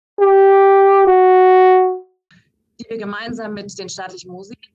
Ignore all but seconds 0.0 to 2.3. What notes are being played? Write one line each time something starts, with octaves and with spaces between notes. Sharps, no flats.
G4
F#4